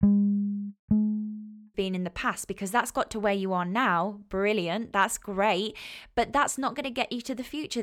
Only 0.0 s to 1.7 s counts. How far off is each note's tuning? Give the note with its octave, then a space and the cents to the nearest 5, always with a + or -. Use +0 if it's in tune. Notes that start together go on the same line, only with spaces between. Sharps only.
G#3 -40
G#3 +40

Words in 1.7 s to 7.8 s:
been in the past because that's got to where you are now. Brilliant. That's great. But that's not going to get you to the future.